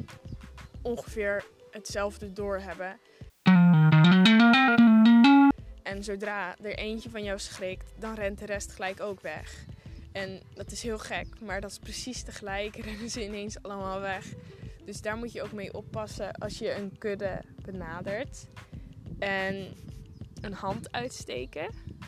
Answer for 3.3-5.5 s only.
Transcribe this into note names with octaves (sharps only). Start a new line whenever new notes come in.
F#3
F3
D#3
D#3
F3
F#3
A3
A#3
C4
A#3
A#3
A3
A#3
C#4